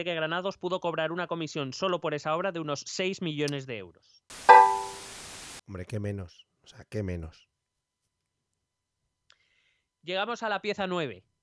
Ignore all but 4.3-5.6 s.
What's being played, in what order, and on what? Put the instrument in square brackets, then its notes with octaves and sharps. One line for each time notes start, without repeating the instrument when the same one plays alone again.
[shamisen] G4 B4 A5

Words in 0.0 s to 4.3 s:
que Granados pudo cobrar una comisión solo por esa obra de unos 6 millones de euros.